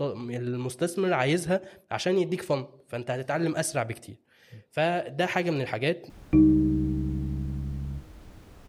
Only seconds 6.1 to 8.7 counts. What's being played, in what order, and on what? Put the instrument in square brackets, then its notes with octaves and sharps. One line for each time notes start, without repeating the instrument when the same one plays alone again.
[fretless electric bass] C#2 G3 [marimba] D#4